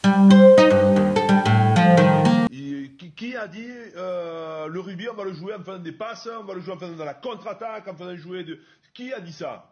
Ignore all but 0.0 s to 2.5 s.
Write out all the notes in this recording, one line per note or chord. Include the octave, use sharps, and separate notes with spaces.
G3
C5
D#4
G2
D#2
A4
G3
A2
F3
D#3
A#3